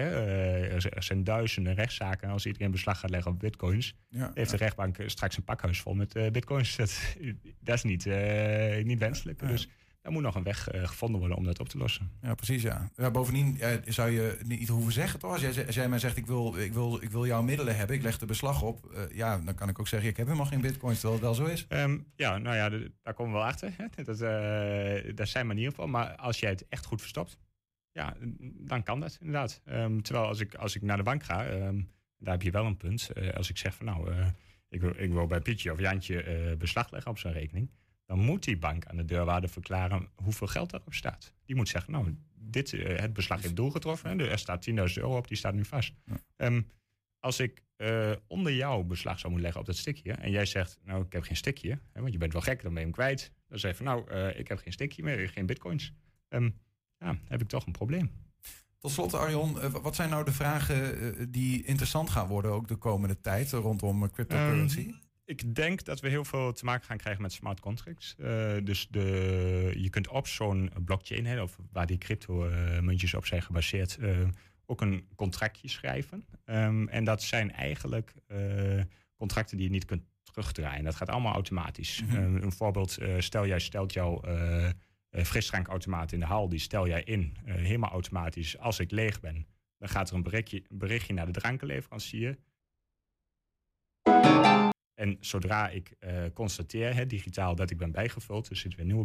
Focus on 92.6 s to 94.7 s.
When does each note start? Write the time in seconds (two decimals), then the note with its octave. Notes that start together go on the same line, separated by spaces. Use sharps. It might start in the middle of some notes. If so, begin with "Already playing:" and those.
94.06 G#3 B3 E4 F#5
94.23 G#2 C3 D#3 D4 C#5 D#7
94.43 G#3 F5 G5 A5